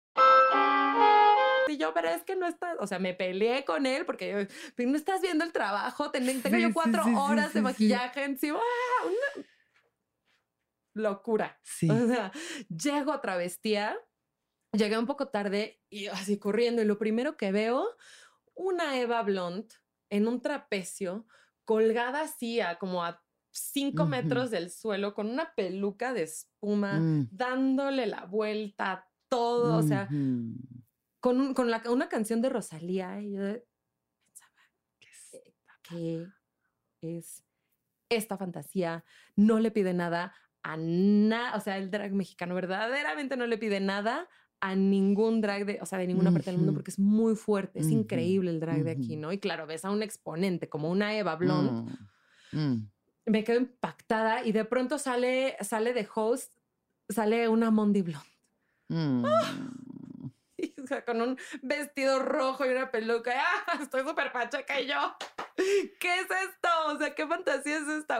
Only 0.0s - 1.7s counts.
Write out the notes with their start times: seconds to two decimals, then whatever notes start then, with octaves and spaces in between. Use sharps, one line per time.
0.17 C5 E6
0.51 C#4 G4
0.94 G#4 A#4
1.36 C5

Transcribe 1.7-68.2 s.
Y yo, pero es que no estás, o sea, me peleé con él porque no estás viendo el trabajo, tengo, yo cuatro horas de maquillaje encima. Una locura. Sí. O sea, llego a travestía, llegué un poco tarde y así corriendo y lo primero que veo, una Eva Blond en un trapecio, colgada así a como a cinco metros del suelo, con una peluca de espuma, mm. dándole la vuelta a todo, o sea, con, con una canción de Rosalía. Y yo pensaba, ¿qué es, esta fantasía? No le pide nada a nada, o sea, el drag mexicano verdaderamente no le pide nada a ningún drag de, o sea, de ninguna parte del mundo porque es muy fuerte, es increíble el drag de aquí, ¿no? Y claro, ves a un exponente como una Eva Blond, mm, me quedo impactada y de pronto sale, sale de host, sale una Mondi Blond. Mm. o sea, con un vestido rojo y una peluca. ¡Ah! Estoy súper pacheca y yo. ¿Qué es esto? O sea, ¿qué fantasía es esta?